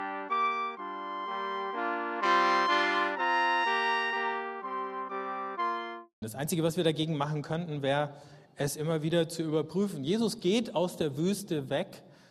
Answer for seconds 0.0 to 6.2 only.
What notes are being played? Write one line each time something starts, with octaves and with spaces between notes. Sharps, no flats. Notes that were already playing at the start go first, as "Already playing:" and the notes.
Already playing: G3 D4 G4
A#3 G4 D6
G3 D4 F4 C6
G3 A#3 G4
A#3 D4 F4
G3 C4 F4 C6
G3 D4 F4
C4 F4 A#5
A#3 G4
A#3 G4
G3 C4 G4 C6
G3 C4 G4 D6
A#3 F4 C6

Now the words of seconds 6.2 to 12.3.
Das Einzige, was wir dagegen machen könnten, wäre, es immer wieder zu überprüfen. Jesus geht aus der Wüste weg